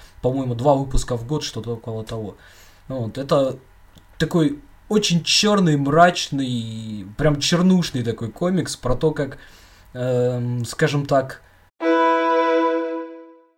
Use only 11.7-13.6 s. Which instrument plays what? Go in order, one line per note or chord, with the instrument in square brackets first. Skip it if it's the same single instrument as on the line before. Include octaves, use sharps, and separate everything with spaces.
[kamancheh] E4 B4